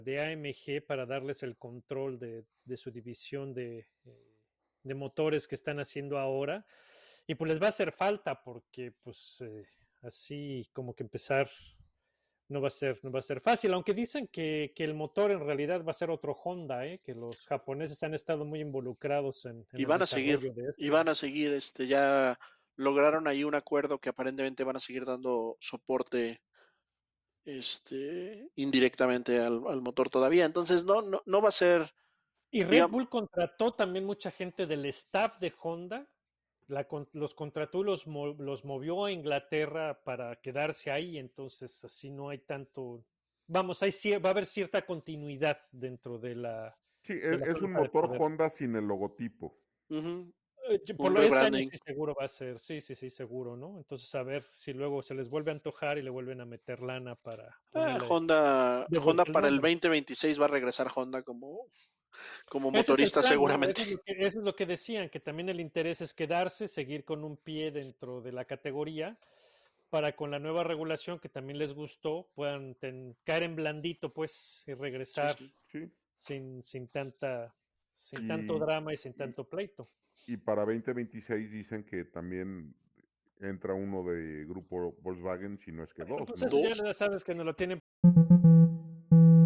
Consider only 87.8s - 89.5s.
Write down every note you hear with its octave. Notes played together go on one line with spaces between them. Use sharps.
F3
E3
F3
E3
E3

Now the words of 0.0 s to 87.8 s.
de AMG para darles el control de, de su división de, eh, de motores que están haciendo ahora. Y pues les va a hacer falta, porque pues eh, así como que empezar no va a ser, no va a ser fácil, aunque dicen que, que el motor en realidad va a ser otro Honda, ¿eh? que los japoneses han estado muy involucrados en, en Y el van a seguir, de esto. y van a seguir, este, ya lograron ahí un acuerdo que aparentemente van a seguir dando soporte este, indirectamente al, al motor todavía. Entonces, no, no, no va a ser, Y Red Digamos- Bull contrató también mucha gente del staff de Honda. La los contrató y los, los movió a Inglaterra para quedarse ahí. Entonces, así no hay tanto. Vamos, hay va a haber cierta continuidad dentro de la. Sí, De es, la es un motor. Honda sin el logotipo. Eh, Por Un lo este año rebranding. sí seguro va a ser. Sí, sí, sí, seguro, ¿no? Entonces, a ver si luego se les vuelve a antojar y le vuelven a meter lana para. ah, Honda, de Honda para el nombre. 2026 va a regresar Honda como, como es motorista seguramente. Eso es, lo que, eso es lo que decían, que también el interés es quedarse, seguir con un pie dentro de la categoría, para con la nueva regulación que también les gustó, puedan ten- caer en blandito, pues, y regresar Sí, Sí. sin, sin tanta, sin Y- tanto drama y sin tanto pleito. Y para 2026 dicen que también entra uno de grupo Volkswagen, si no es que dos. Pues ¿no? eso ya Dos. ya sabes que nos lo tienen